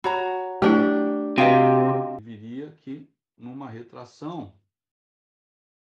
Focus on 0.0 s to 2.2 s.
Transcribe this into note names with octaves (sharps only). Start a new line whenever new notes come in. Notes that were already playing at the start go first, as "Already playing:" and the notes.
F#4 C#5 A#5 B5
A3 D4 E4 G4
C3 F#4 B4 D#5 F5 G5